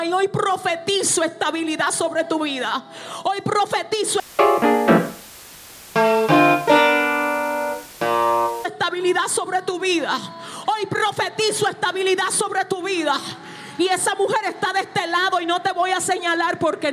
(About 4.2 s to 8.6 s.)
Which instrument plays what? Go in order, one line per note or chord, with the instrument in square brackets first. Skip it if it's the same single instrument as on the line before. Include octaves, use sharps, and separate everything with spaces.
[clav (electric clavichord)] F4 G4 G#4 C#5 D5 E5
A#3 D4 G#4
E3 F3 G3 A3 A#3 C#4
[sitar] A3
D3 C4 F4
B3 D4 A#4
A#2